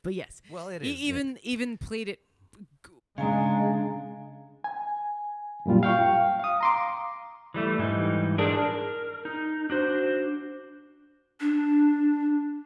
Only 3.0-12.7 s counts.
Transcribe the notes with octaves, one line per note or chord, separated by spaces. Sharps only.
C#3 G#3 D4 F5 G#5 A#5
G#5
F#2 A#2 G3 F4
F5 G5 C#6
F5 D#6
A#5 C6 D6
E3 G3 A3
G#2 E3 G3 D#4
D4 G#4 A#4
A#4
D#4
D4 F#4 C5
D4